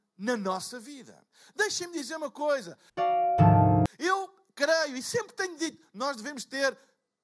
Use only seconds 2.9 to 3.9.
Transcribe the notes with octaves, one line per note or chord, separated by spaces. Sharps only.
F#4 D5 F5
D2 G#2 C3 D#3 F3 A4